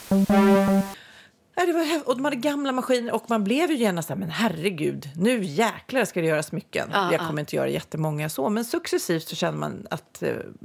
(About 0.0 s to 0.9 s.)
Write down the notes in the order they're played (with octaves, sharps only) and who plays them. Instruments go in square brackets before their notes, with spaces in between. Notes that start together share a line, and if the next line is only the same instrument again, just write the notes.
[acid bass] G3
[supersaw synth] G3 [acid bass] G#3
[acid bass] G3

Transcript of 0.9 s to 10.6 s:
Det var, och de hade gamla maskiner och man blev ju genast så här, men herregud, nu jäklar ska det göras smycken. Ja, jag ja. kommer inte göra jättemånga så, men successivt så känner man att eh,